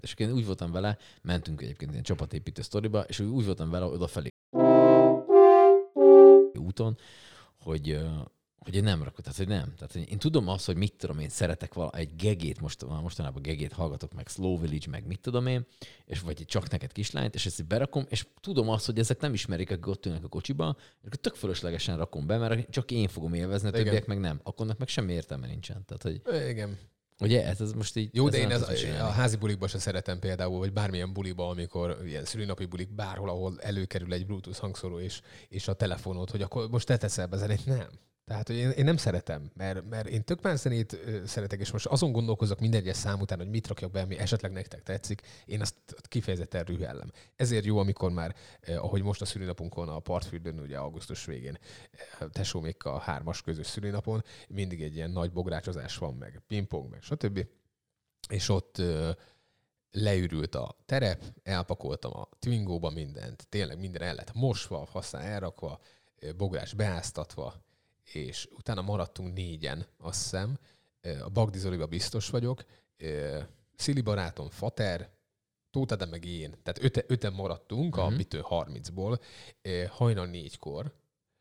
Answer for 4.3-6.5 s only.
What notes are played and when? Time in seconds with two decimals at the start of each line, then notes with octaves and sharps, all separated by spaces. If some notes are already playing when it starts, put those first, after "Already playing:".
4.55 C3 D#3 C4 D#4 E4
5.30 F4 G4
5.97 C#4 G4